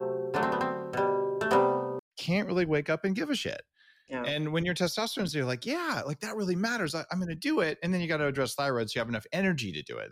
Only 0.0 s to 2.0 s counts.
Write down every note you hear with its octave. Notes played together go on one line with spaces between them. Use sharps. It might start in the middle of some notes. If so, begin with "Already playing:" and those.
Already playing: C3 F#3 A3 C4
D3 F#3 A3 D4
C4
B3
C4
B2 G3
A3
C3 G3 B3